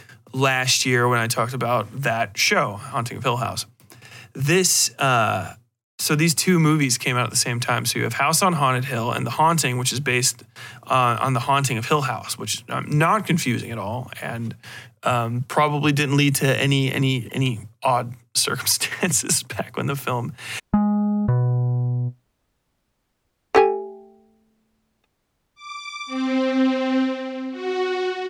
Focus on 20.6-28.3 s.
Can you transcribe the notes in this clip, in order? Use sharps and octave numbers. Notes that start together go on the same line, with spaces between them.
G#3
B2
A3 G4 G#5
D6
C4
F#4